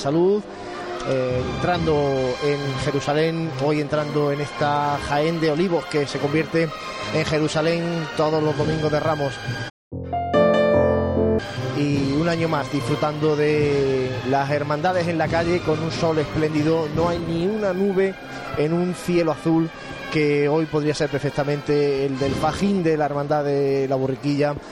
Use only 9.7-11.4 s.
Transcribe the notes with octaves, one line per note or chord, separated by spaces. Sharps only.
F1
F5
F2 F3 A3 D5
D5
F1
F3 A3